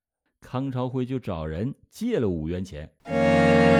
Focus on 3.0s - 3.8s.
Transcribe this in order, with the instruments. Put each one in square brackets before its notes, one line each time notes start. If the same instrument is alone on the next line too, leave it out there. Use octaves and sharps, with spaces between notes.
[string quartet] F2 D#3 A#3 C#4 C#5 F5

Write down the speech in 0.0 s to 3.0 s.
康朝辉就找人借了五元钱。